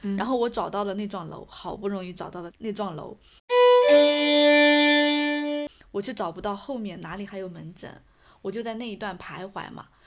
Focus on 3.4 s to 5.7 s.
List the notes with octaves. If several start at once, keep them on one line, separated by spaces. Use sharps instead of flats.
B4
D4 D5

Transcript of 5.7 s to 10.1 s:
我却找不到后面哪里还有门诊，我就在那一段徘徊嘛。